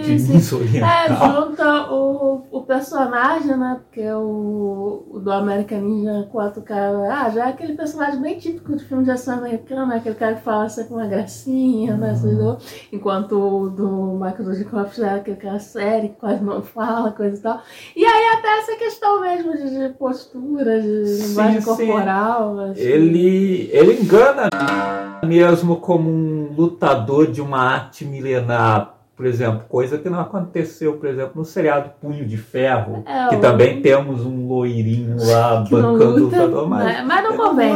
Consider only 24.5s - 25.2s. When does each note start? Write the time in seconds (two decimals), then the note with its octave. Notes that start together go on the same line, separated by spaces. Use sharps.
24.52 G2
24.60 C#3
24.68 G2